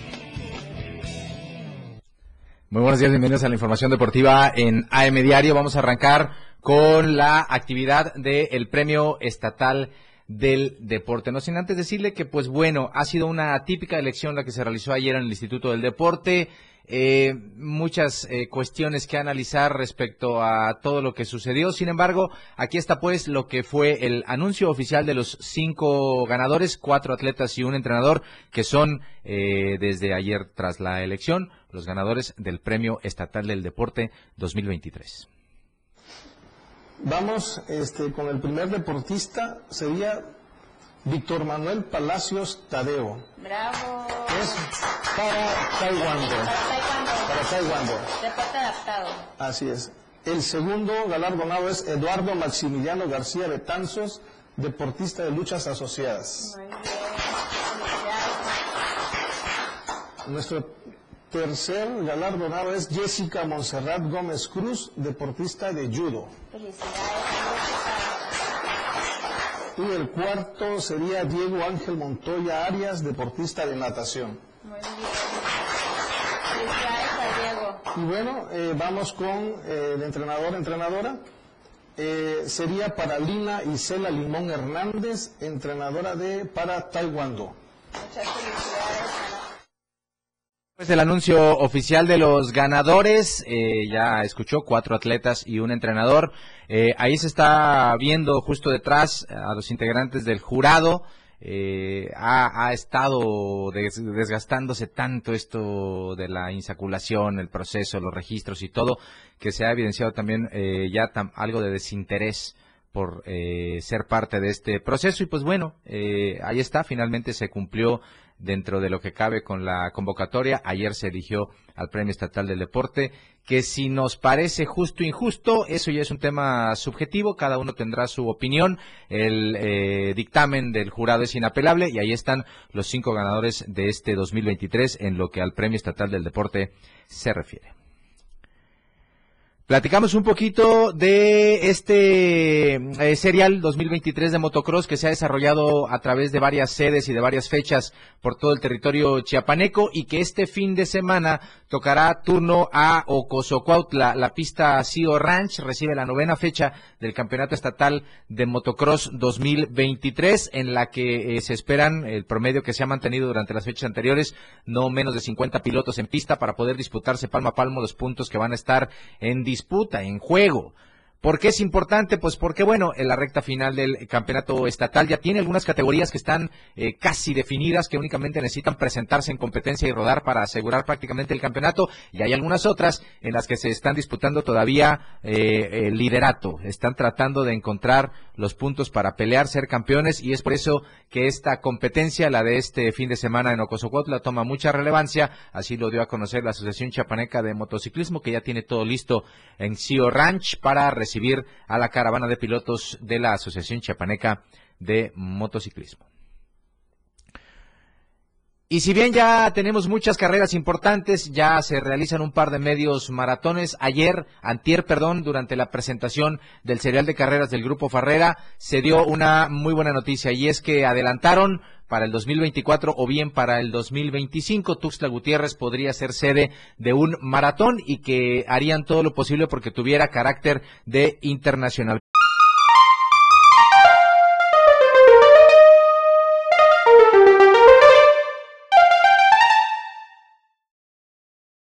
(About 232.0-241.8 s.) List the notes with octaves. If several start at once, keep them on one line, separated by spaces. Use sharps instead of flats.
D#6
F6
D#6
D6
A#5
C6
D6
D#6
D6
C6
A#5
G5
F5
F5
D#5
D5
C5
C5
A#4
D5
D#5
D#5
F5
D#5
F5
A#4
A4
G4
G4
G4
A#4
C5
D5
C5
D5
G5
F5
F5
G5
G5
A5
A#5
A5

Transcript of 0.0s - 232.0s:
Muy buenos días, bienvenidos a la información deportiva en AM Diario. Vamos a arrancar con la actividad del Premio Estatal del Deporte. No sin antes decirle que, pues bueno, ha sido una típica elección la que se realizó ayer en el Instituto del Deporte. Eh, muchas eh, cuestiones que analizar respecto a todo lo que sucedió. Sin embargo, aquí está pues lo que fue el anuncio oficial de los cinco ganadores, cuatro atletas y un entrenador, que son eh, desde ayer tras la elección los ganadores del Premio Estatal del Deporte 2023. Vamos este, con el primer deportista, sería Víctor Manuel Palacios Tadeo. Bravo. Es para Taekwondo. Para Taekwondo. Deporte adaptado. Así es. El segundo galardonado es Eduardo Maximiliano García Betanzos, deportista de luchas asociadas. Muy bien. Nuestro tercer galardonado es Jessica Monserrat Gómez Cruz, deportista de judo. Y el cuarto sería Diego Ángel Montoya Arias, deportista de natación. Muy bien. Felicidades a Diego. Y bueno, eh, vamos con eh, el entrenador, entrenadora. Eh, sería para Lina Isela Limón Hernández, entrenadora de para Taekwondo. Muchas felicidades. Pues el anuncio oficial de los ganadores, eh, ya escuchó cuatro atletas y un entrenador. Eh, ahí se está viendo justo detrás a los integrantes del jurado. Eh, ha, ha, estado desgastándose tanto esto de la insaculación, el proceso, los registros y todo, que se ha evidenciado también eh, ya algo de desinterés por eh, ser parte de este proceso y pues bueno, eh, ahí está, finalmente se cumplió dentro de lo que cabe con la convocatoria. Ayer se eligió al Premio Estatal del Deporte, que si nos parece justo o injusto, eso ya es un tema subjetivo, cada uno tendrá su opinión. El eh, dictamen del jurado es inapelable y ahí están los cinco ganadores de este 2023 en lo que al Premio Estatal del Deporte se refiere. Platicamos un poquito de este eh, serial 2023 de motocross que se ha desarrollado a través de varias sedes y de varias fechas por todo el territorio chiapaneco y que este fin de semana tocará turno a Ocosocuautla. La pista CIO Ranch recibe la novena fecha del Campeonato Estatal de Motocross 2023 en la que eh, se esperan el promedio que se ha mantenido durante las fechas anteriores, no menos de 50 pilotos en pista para poder disputarse palmo a palmo los puntos que van a estar en disputa, en juego. ¿Por qué es importante? Pues porque, bueno, en la recta final del campeonato estatal ya tiene algunas categorías que están eh, casi definidas, que únicamente necesitan presentarse en competencia y rodar para asegurar prácticamente el campeonato, y hay algunas otras en las que se están disputando todavía eh, el liderato. Están tratando de encontrar los puntos para pelear, ser campeones, y es por eso que esta competencia, la de este fin de semana en Ocosocuautla, toma mucha relevancia. Así lo dio a conocer la Asociación Chapaneca de Motociclismo, que ya tiene todo listo en Sio Ranch para recibir recibir a la caravana de pilotos de la Asociación Chiapaneca de Motociclismo. Y si bien ya tenemos muchas carreras importantes, ya se realizan un par de medios maratones. Ayer, antier, perdón, durante la presentación del serial de carreras del Grupo Farrera, se dio una muy buena noticia y es que adelantaron para el 2024 o bien para el 2025. Tuxtla Gutiérrez podría ser sede de un maratón y que harían todo lo posible porque tuviera carácter de internacional.